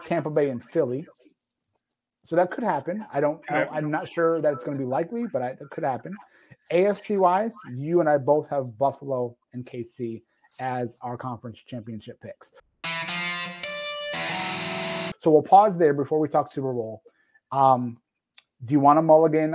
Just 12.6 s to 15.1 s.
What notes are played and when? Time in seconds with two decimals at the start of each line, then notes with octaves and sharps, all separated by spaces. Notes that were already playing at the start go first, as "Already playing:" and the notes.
12.85 E3
13.09 F3
13.64 D5
14.14 E2
14.30 E3 F#3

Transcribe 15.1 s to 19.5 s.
So we'll pause there before we talk Super Bowl. Um, do you want a mulligan